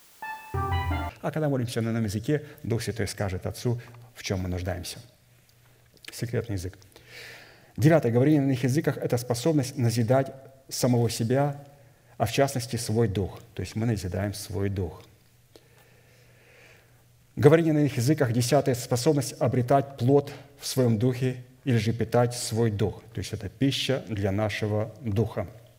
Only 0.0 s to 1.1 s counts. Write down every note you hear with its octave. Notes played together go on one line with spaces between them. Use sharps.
A5
F2 C3 G4
E2 B5
D4 F5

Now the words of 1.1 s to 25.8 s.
А когда молимся на ином языке, Дух Святой скажет Отцу, в чем мы нуждаемся. Секретный язык. Девятое. Говорение на иных языках– это способность назидать самого себя а в частности свой дух. То есть мы назидаем свой дух. Говорение на иных языках, десятая способность обретать плод в своем духе или же питать свой дух. То есть это пища для нашего духа,